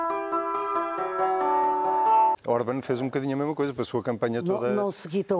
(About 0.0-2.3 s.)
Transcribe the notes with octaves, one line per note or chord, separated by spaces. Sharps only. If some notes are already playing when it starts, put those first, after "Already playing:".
Already playing: E4
G4
E4
G4
E4
F#3
F#3
D4
D4
F#3
A3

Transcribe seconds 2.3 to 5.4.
Orban fez um bocadinho a mesma coisa, passou a campanha Não- toda não segui tão